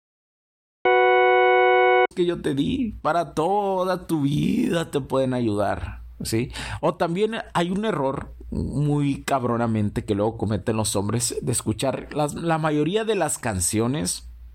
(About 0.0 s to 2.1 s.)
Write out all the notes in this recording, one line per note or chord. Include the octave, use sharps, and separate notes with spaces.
F#4 B4 F#5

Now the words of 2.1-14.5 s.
que yo te di, para toda tu vida te pueden ayudar. ¿Sí? O también hay un error muy cabronamente que luego cometen los hombres de escuchar la mayoría de las canciones